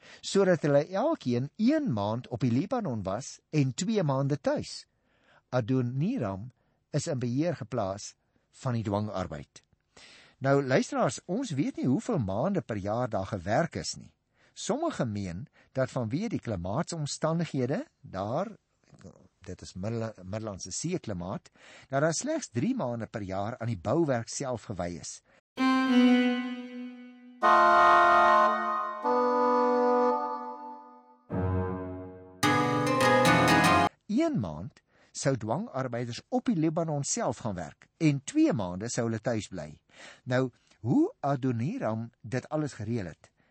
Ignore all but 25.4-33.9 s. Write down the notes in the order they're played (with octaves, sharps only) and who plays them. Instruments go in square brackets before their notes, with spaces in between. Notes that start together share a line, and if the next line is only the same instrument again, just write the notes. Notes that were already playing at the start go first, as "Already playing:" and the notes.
[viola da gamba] C4
B3
[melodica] A3 F4 D#5 F#5
B3 D4
[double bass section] F#2
[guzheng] B2 D3 G#4
C4
B2 G#3 G#4
F2 E3 C#4 D4 F#5
G#3 D#4 E4 F#4 G#4
F#2 F4 D#5 G5 C6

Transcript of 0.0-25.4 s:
sodat hulle elkeen 1 maand op die Libanon was en 2 maande tuis. Adoniram is in beheer geplaas van die dwangarbeid. Nou luisteraars, ons weet nie hoeveel maande per jaar daar gewerk is nie. Sommige meen dat vanweë die klimaatsomstandighede daar dit is Middellandse See klimaat, dat daar slegs 3 maande per jaar aan die bouwerk self gewy is.